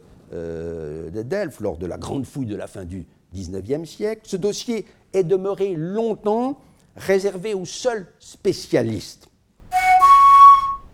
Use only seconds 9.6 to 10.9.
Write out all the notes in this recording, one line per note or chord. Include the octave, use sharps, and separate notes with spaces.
F#5
C#6